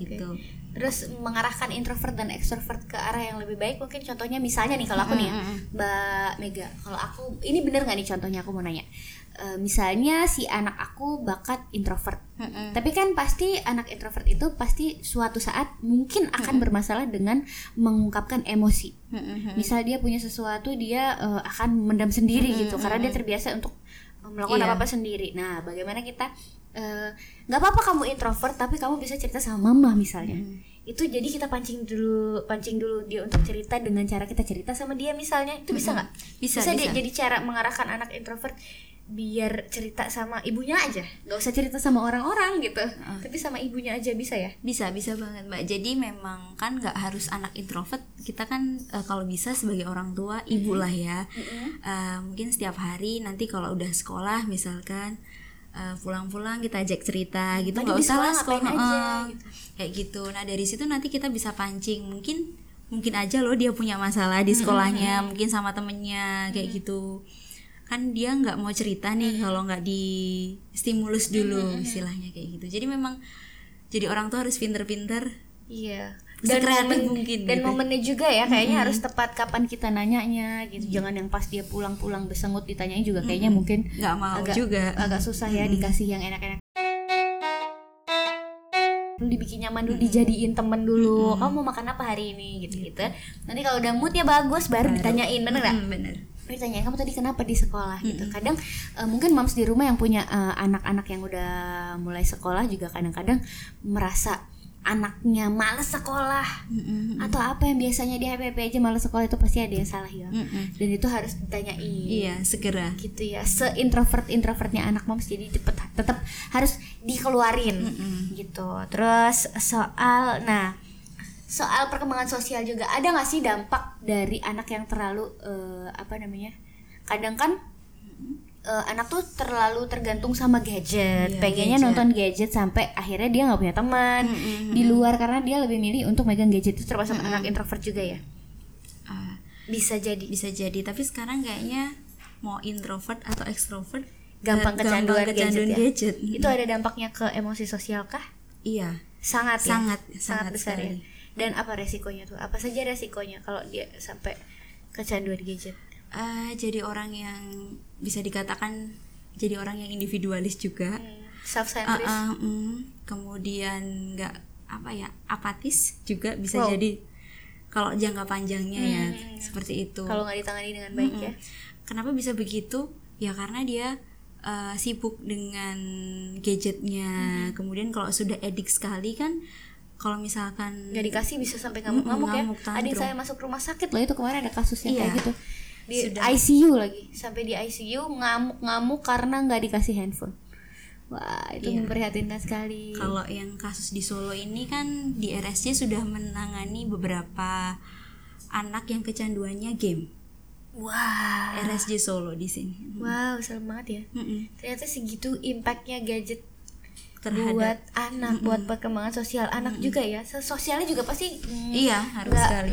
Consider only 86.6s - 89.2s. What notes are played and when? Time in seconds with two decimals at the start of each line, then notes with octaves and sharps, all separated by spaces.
86.76 F#4
87.09 F#4
87.41 D#4
88.07 E4
88.73 F#4